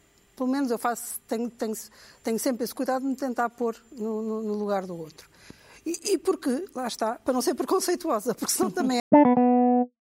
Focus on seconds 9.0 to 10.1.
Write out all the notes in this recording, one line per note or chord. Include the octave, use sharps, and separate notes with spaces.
D4
B3
B3